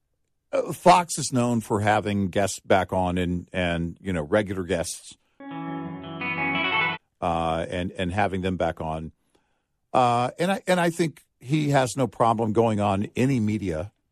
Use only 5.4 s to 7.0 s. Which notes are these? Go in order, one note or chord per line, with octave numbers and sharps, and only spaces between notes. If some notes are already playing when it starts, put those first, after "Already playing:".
Already playing: C#4
E3
F#2
F#2
E3
E3 B3
F#2 C#4
F#2 E4
F#4
E3 A4
B4